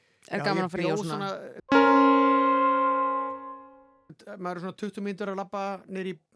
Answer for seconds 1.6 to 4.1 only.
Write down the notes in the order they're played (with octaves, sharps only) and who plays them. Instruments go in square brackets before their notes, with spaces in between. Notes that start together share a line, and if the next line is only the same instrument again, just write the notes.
[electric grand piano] C#4 A#4 [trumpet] C5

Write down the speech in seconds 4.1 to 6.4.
maður er svona 20 mínútur að labba nýr í